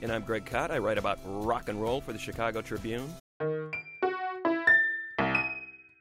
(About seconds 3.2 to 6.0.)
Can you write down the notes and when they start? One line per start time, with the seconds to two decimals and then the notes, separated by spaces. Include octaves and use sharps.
3.40 D#3
3.73 D7
4.02 F#4
4.45 E4
4.67 A6
5.19 C2
5.35 D#7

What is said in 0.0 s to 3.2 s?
And I'm Greg Kot. I write about rock and roll for the Chicago Tribune.